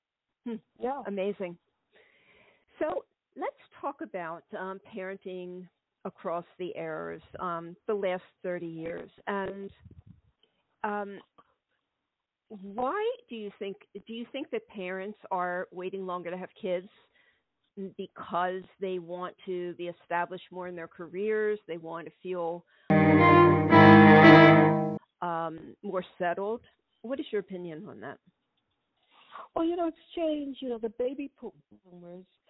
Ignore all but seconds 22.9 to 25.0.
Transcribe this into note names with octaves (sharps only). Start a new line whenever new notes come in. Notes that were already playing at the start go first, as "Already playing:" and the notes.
Already playing: G2 D#3
F4
G#2 D#3 E4
E4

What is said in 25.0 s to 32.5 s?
um, more settled? What is your opinion on that? Well, you know, it's changed. You know, the baby boomers